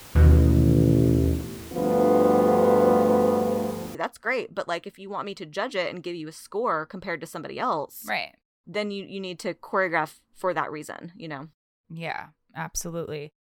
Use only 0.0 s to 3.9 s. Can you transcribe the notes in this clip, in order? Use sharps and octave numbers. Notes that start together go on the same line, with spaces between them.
A1 D#2 B2
D2 G2 F3 B3 F4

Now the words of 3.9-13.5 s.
That's great. But like if you want me to judge it and give you a score compared to somebody else, Right. then you, you need to choreograph for that reason, you know? Yeah, absolutely.